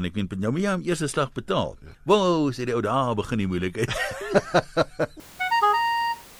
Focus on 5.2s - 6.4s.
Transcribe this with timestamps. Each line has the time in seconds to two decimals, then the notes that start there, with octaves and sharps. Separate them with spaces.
5.40 F#5
5.51 A#5
5.62 G#4
5.73 A#5